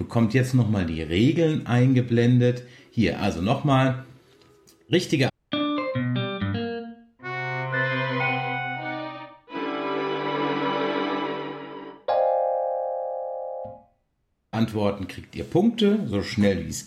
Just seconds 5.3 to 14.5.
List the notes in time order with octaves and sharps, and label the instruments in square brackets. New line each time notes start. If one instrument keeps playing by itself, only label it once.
[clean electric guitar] D4
C5
B2
G3
G2
A#3
[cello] C3 [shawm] F#4
[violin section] B4 C6 [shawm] C5 [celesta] F#6 A6 A#6
[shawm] F#5 [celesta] G5 C#7 D#7
[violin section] D#4 D5
[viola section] D3 G3 C#4 E4 B4 B5
[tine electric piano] C5 D5 D#5 F5 G5 G#5